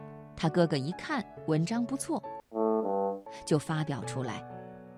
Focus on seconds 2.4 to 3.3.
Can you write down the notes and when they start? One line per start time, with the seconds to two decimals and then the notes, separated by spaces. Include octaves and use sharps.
2.54 A2
2.83 G2